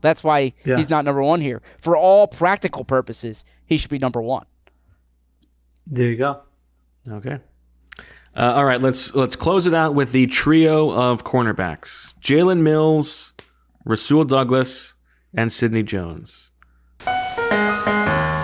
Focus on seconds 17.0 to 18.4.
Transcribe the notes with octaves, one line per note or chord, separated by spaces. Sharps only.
F#5
A#4
G#3
D#6
G#3
D#2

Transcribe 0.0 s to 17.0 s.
That's why Yeah. he's not number one here. For all practical purposes, he should be number one. There you go. Okay. Uh, all right, let's let's close it out with the trio of cornerbacks: Jalen Mills, Rasul Douglas, and Sidney Jones.